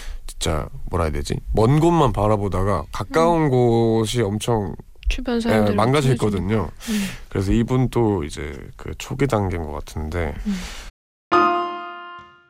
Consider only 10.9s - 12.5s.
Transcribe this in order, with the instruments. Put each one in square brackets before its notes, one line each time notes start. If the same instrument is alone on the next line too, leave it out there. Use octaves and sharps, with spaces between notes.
[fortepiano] F4 D#6